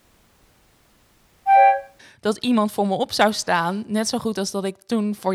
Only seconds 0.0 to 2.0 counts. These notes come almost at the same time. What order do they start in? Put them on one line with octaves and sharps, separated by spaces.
G5 E5 C#5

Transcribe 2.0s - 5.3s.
dat iemand voor me op zou staan. Net zo goed als dat ik toen voor